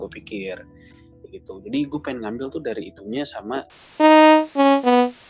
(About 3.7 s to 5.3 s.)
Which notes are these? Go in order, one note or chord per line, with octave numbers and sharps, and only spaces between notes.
D#4
C#4
B3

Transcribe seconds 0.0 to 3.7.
gue pikir gitu. Jadi gue pengen ngambil tuh dari itunya sama